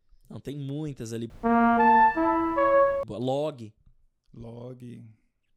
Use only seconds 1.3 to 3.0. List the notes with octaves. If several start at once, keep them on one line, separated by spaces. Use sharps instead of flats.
A#3
A5
E4
C#5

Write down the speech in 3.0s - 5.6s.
Log. Log.